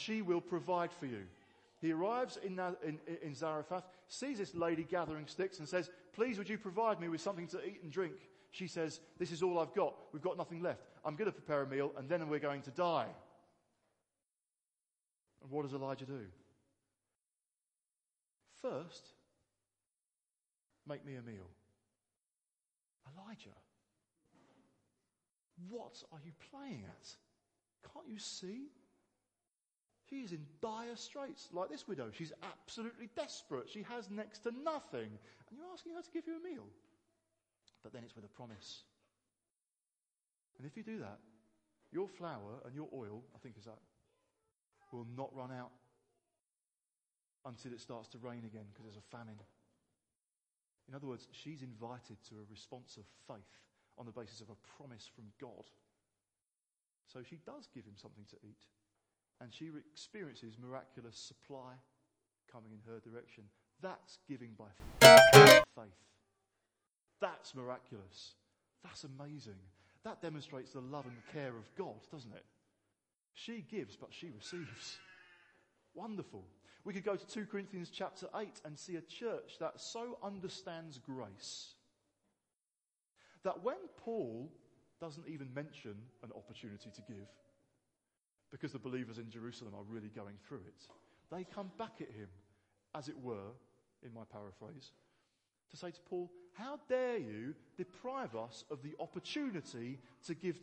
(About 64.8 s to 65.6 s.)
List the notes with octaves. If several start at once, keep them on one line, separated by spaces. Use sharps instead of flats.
A#3 E5 F#5
G5
D3 G#3 C#4 G5
D#4 C5 D5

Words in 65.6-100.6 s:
faith. That's miraculous. That's amazing. That demonstrates the love and care of God, doesn't it? She gives, but she receives. Wonderful. We could go to 2 Corinthians chapter 8 and see a church that so understands grace that when Paul doesn't even mention an opportunity to give, because the believers in Jerusalem are really going through it, they come back at him, as it were, in my paraphrase, to say to Paul, How dare you deprive us of the opportunity to give